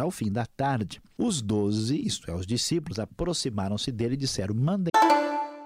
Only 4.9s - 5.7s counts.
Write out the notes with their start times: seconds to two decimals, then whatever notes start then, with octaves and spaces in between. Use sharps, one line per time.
4.94 A4
5.02 E4
5.10 D4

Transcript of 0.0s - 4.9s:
Ao fim da tarde, os doze, isto é, os discípulos, aproximaram-se dele e disseram: Manda